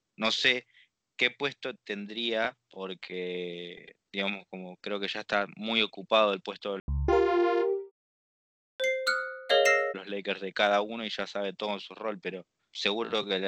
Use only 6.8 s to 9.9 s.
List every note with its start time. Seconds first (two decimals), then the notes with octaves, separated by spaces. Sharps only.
6.88 C#2
7.08 F4 G4 A#4
8.80 C5 C7
9.07 D#6 F6 F#6 C#7
9.50 G#4 A#4 C#5 D#5 F5
9.65 E6 F6 A#6 C7 E7